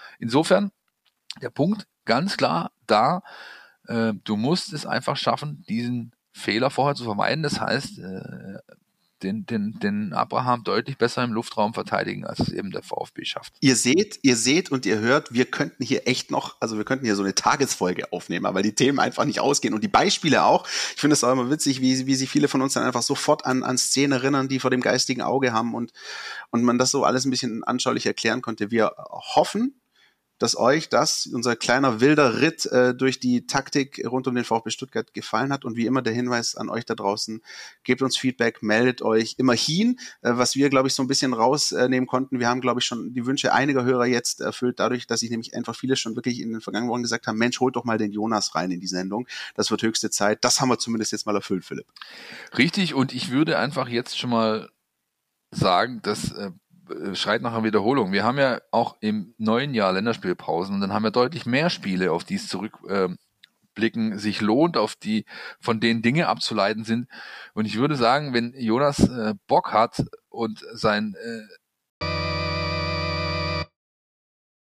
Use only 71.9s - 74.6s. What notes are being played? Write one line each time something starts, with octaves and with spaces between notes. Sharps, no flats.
F2 D#3 B4 D5 D#5 D6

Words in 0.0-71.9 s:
Insofern, der Punkt ganz klar da, äh, du musst es einfach schaffen, diesen Fehler vorher zu vermeiden. Das heißt, äh, den, den, den Abraham deutlich besser im Luftraum verteidigen, als es eben der VfB schafft. Ihr seht, ihr seht und ihr hört, wir könnten hier echt noch, also wir könnten hier so eine Tagesfolge aufnehmen, weil die Themen einfach nicht ausgehen und die Beispiele auch. Ich finde es auch immer witzig, wie, wie sich viele von uns dann einfach sofort an, an Szenen erinnern, die vor dem geistigen Auge haben und, und man das so alles ein bisschen anschaulich erklären konnte. Wir hoffen, dass euch das, unser kleiner wilder Ritt äh, durch die Taktik rund um den VfB Stuttgart gefallen hat. Und wie immer der Hinweis an euch da draußen, gebt uns Feedback, meldet euch immerhin, äh, was wir, glaube ich, so ein bisschen rausnehmen konnten. Wir haben, glaube ich, schon die Wünsche einiger Hörer jetzt erfüllt, dadurch, dass sich nämlich einfach viele schon wirklich in den vergangenen Wochen gesagt haben, Mensch, holt doch mal den Jonas rein in die Sendung. Das wird höchste Zeit. Das haben wir zumindest jetzt mal erfüllt, Philipp. Richtig, und ich würde einfach jetzt schon mal sagen, dass äh, schreit nach einer Wiederholung. Wir haben ja auch im neuen Jahr Länderspielpausen und dann haben wir deutlich mehr Spiele, auf die es zurückblicken, äh, sich lohnt, auf die von denen Dinge abzuleiten sind. Und ich würde sagen, wenn Jonas äh, Bock hat und sein äh,